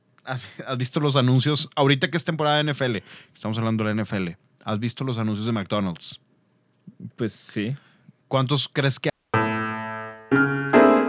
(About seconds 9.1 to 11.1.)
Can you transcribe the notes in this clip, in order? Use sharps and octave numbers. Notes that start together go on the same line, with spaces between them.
A2
C#3 F6
A3 A#3 C4 D4 E4 G#4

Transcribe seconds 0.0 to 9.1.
¿has has visto los anuncios? Ahorita que es temporada de NFL, estamos hablando de la NFL. ¿Has visto los anuncios de McDonald's? Pues sí. ¿Cuántos crees que